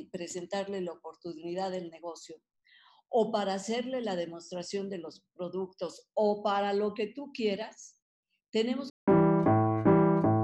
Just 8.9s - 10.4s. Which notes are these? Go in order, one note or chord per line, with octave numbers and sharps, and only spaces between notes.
E3 G3
A2
E3 G3
A2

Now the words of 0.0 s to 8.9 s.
y presentarle la oportunidad del negocio, o para hacerle la demostración de los productos, o para lo que tú quieras, tenemos